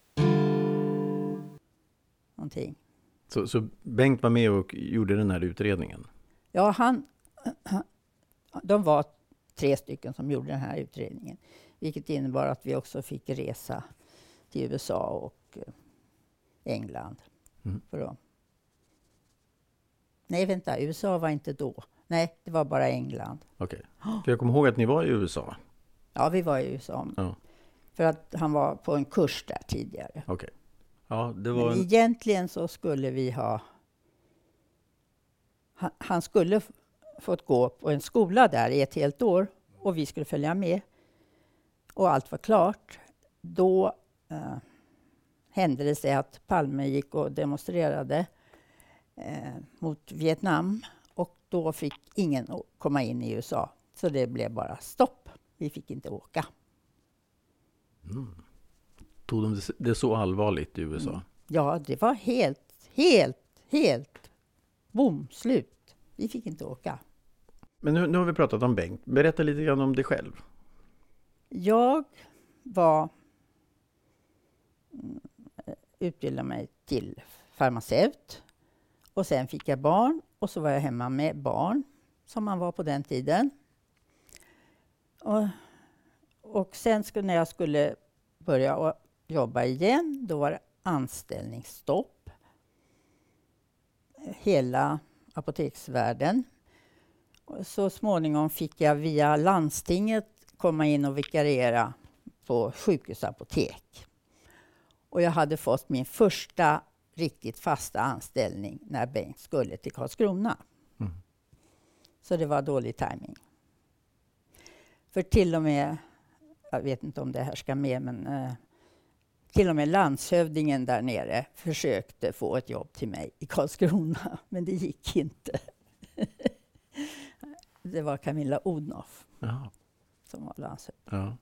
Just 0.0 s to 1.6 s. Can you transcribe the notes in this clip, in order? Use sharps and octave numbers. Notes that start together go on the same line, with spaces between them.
D3 E3 G3 F4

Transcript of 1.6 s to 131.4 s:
Någonting. Så, så Bengt var med och gjorde den här utredningen? Ja, han, de var tre stycken som gjorde den här utredningen. Vilket innebar att vi också fick resa till USA och eh, England. Mm. För att... Nej, vänta, USA var inte då. Nej, det var bara England. Okej. För jag kommer ihåg att ni var i USA. Ja, vi var i USA. Ja, För att han var på en kurs där tidigare. okej. Ja, det var Men en... egentligen så skulle vi ha... Han, skulle fått gå på en skola där i ett helt år och vi skulle följa med. Och allt var klart. Då eh, hände det sig att Palme gick och demonstrerade eh, mot Vietnam och då fick ingen komma in i USA. Så det blev bara stopp. Vi fick inte åka. Tog de det- det så allvarligt i USA? Mm. Ja, det var helt, helt, helt bom, slut. Vi fick inte åka. Men nu, nu har vi pratat om Bengt. Berätta lite grann om dig själv. Jag var Utbilda mig till farmaceut och sen fick jag barn och så var jag hemma med barn som man var på den tiden. Och, och sen skulle, när jag skulle börja jobba igen, då var det anställningsstopp. Hela apoteksvärlden. Och så småningom fick jag via landstinget komma in och vikariera på sjukhusapotek. Och jag hade fått min första riktigt fasta anställning när Bengt skulle till Karlskrona. Mm. Så det var dålig timing. För till och med, jag vet inte om det här ska med, men eh, till och med landshövdingen där nere försökte få ett jobb till mig i Karlskrona, men det gick inte. det var Camilla Odnoff Jaha. som var landshövding.